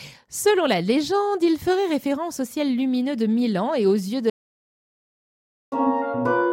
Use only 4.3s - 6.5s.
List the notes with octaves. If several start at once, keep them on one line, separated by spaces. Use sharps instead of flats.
A#3 C4 C#4
A#5
F5
B2
F4 B4 D6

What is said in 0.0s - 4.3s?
Selon la légende, il ferait référence au ciel lumineux de Milan et aux yeux de